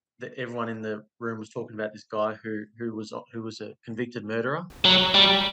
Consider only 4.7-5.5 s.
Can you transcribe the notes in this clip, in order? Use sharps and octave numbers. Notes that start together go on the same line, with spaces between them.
F#3
G3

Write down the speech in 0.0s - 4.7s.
that everyone in the room was talking about this guy who who was who was a convicted murderer.